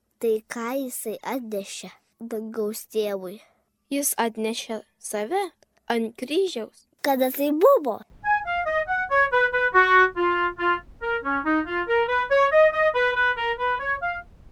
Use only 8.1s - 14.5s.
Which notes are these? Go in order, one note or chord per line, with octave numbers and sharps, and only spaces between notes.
G#5
F5
D#5
F#5
C#5
B4
B4
F#4
F4
F4
A#4
C#4
D#4
F4
A#4
B4
C#5
D#5
D#5
B4
B4
A#4
B4
C#5
F5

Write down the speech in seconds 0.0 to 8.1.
Tai ką jisai atnešė dangaus tėvui? Jis atnešė save ant kryžiaus, Kada tai buvo?